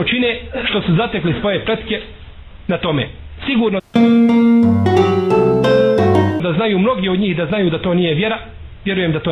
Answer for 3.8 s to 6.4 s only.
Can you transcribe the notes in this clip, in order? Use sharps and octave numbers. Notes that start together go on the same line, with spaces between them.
A#3
A#3
G2
F#4
F#3 G4
C2 A4
A3 C5
G2 F#4
D#4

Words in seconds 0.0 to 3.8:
čine što su zatekli svoje pretke na tome. Sigurno